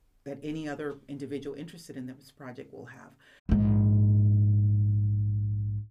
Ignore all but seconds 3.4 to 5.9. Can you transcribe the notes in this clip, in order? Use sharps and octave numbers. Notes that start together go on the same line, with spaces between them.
A#1 G#2